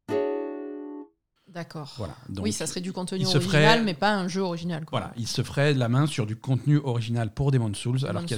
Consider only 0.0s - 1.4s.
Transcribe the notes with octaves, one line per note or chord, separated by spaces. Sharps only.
D4 E4 F#4 G#4 C#5